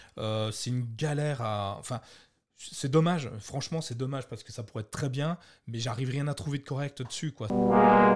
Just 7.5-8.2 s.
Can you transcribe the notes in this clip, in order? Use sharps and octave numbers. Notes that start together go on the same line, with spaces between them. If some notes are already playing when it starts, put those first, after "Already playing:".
Already playing: B2 G3
G#3 A#3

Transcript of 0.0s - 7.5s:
c'est une galère à. Enfin, c'est dommage, franchement c'est dommage parce que ça pourrait être très bien, mais j'arrive rien à trouver de correct dessus quoi.